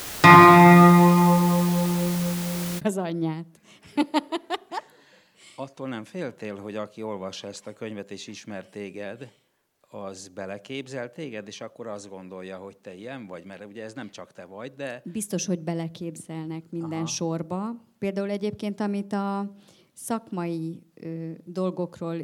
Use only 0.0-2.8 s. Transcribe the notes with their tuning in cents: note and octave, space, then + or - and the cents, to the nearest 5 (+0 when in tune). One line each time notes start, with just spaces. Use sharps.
F3 +0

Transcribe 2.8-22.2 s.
az anyját. attól nem féltél, hogy aki olvassa ezt a könyvet és ismer téged, az beleképzel téged, és akkor azt gondolja, hogy te ilyen vagy, mert ugye ez nem csak te vagy, de... Biztos, hogy beleképzelnek minden Aha. sorba. Például egyébként, amit a szakmai ö, dolgokról